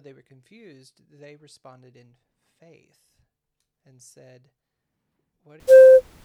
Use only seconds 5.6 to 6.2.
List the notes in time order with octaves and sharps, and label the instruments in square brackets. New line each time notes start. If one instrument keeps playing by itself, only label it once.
[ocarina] C5